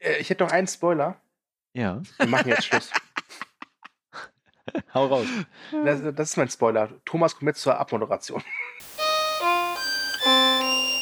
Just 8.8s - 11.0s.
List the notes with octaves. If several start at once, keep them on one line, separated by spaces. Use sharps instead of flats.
D#5
F4
G6
C4 A6
F7